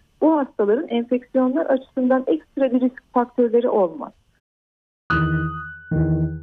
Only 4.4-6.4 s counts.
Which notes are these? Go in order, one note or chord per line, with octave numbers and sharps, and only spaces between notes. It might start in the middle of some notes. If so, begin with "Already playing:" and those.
E2 D#3 D#6 F#6
E2 D#3